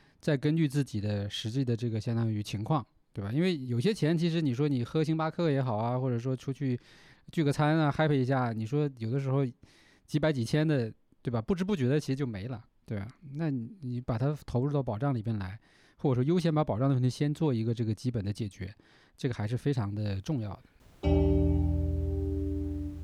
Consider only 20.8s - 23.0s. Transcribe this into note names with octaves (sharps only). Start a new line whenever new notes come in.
B1 E2 D4 G4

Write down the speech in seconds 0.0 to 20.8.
再根据自己的实际的这个相当于情况，对吧？因为有些钱其实你说你喝星巴克也好啊，或者说出去 聚个餐啊，happy 一下，你说有的时候 几百几千的，对吧？不知不觉的其实就没了，对吧？那你把它投入到保障里边来，或者说优先把保障的问题先做一个这个基本的解决，这个还是非常的重要的。